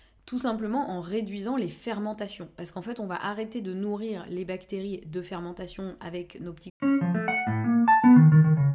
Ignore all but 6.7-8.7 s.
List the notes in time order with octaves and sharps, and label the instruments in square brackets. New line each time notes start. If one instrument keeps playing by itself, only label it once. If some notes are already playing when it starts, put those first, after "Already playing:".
[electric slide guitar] C#4
F3
A3
F#5
A2
A#3
A5
B3
D#3
D#3
D#3
C#3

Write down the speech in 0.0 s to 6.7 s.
tout simplement en réduisant les fermentations. Parce qu'en fait, on va arrêter de nourrir les bactéries de fermentation avec nos petits